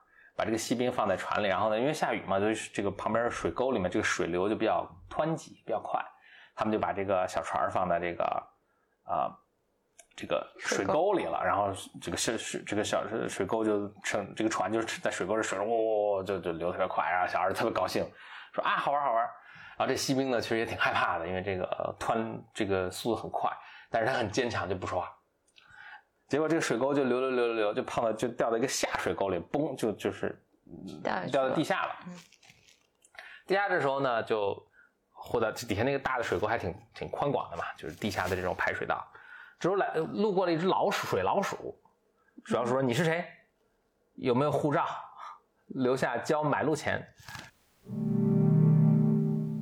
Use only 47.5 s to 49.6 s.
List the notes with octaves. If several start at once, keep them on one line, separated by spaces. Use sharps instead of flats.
B2 D#3 G3 A3